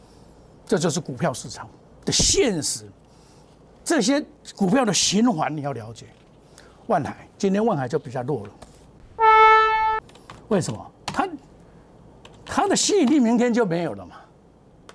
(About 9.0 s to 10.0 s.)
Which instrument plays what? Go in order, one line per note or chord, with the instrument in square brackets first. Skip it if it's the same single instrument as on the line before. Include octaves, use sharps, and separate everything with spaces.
[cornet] A4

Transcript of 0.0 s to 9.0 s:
这就是股票市场的现实。这些股票的循环你要了解。万海今天万海就比较弱了，